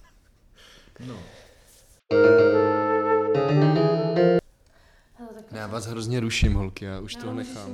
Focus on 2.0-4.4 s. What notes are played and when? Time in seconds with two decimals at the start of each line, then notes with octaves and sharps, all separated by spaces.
2.11 G#2 A#4
2.24 A2
2.39 G#2
2.52 A4
3.34 C#3 G#4
3.49 D3
3.55 G4
3.62 D#3
3.76 E3 G#4
3.97 A4
4.16 F3 A#4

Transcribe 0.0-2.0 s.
No.